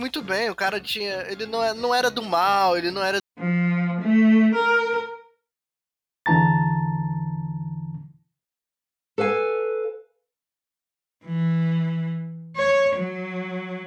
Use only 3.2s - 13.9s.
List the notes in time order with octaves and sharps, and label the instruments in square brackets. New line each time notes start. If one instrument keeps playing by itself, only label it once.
[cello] F3
A3
A#4
[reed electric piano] E2 D3 E3 A5 A#5 A6
[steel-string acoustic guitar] A4 B4 F5 G#5
[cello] E3
C#5
F#3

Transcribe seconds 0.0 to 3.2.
muito bem. O cara tinha. Ele não, é- não era do mal, ele não era